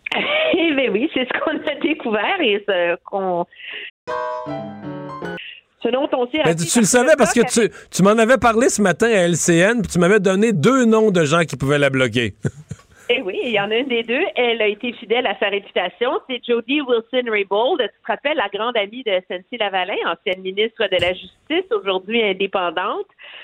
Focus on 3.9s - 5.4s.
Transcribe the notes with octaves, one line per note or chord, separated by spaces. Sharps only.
B4 D#5 A5 C6 C#6 G6
D3 E5 G5
G#2
D3 F#3
C6
F3 G#4 F#6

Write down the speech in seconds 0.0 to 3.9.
Eh bien oui, c'est ce qu'on a découvert et ce qu'on.